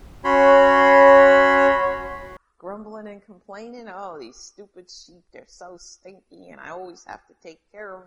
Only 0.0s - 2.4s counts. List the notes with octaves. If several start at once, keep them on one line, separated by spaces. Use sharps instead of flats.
C#4 F#4 C#5 B5 C6